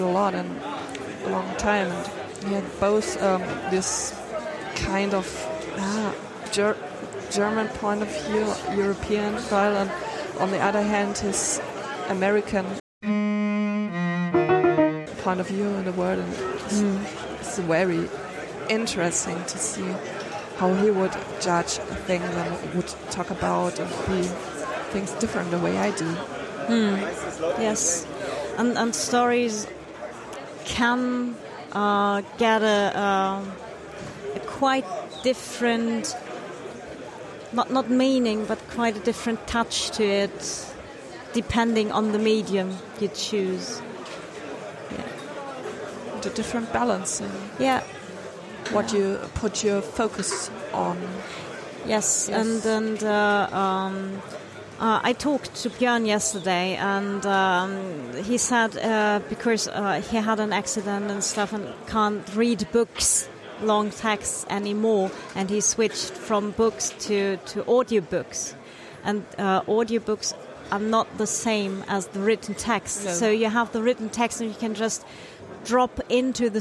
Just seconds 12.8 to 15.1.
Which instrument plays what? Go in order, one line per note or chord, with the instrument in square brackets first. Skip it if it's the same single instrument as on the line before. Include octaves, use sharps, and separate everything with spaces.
[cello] G#3
F3
[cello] D#3 [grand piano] F4
[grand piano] F#4
F4
D#4